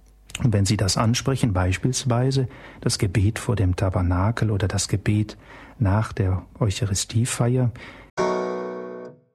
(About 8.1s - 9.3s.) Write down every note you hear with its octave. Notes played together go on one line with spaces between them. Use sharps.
B1 B2 A3 A#4